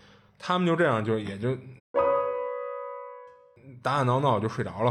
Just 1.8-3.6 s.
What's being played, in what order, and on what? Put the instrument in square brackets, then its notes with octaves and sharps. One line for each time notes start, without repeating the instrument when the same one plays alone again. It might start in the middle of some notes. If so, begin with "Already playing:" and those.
[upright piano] B4 C#5 B5 D#6